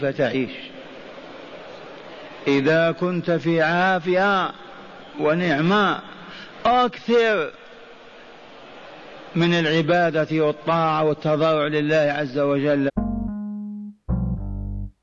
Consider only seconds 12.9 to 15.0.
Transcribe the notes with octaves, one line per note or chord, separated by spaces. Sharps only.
F#1 G#3 A#3
G#3
B1 B2 F3 G3
G1 G2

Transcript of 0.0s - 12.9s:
تعيش. إذا كنت في عافية ونعمة أكثر من العبادة والطاعة والتضرع لله عز وجل